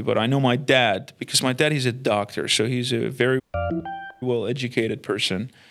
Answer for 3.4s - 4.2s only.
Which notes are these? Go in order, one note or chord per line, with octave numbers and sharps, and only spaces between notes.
F2 D5 F5
F3 E4
G5